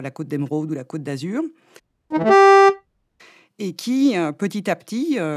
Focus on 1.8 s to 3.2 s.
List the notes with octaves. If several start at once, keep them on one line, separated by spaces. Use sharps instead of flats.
D#4
E3
A3
G4